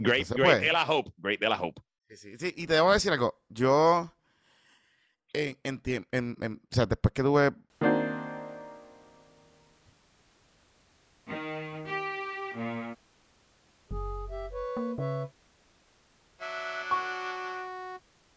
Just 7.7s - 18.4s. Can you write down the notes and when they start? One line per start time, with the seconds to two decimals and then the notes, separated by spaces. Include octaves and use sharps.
7.81 D#3 A#3 C4 D4 F#4 C5
11.28 D#3
11.86 G4
12.55 A#2
13.91 F#1 G#4
14.30 G4 E5
14.52 B4 C#5
14.77 A#3
14.98 C#3 B4 C#5 E5
16.41 F#3 D4 E5
16.91 F#4 C#6